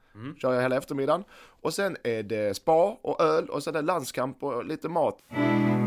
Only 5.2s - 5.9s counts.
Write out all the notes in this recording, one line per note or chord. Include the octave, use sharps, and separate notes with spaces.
B2 G#3 D4 E4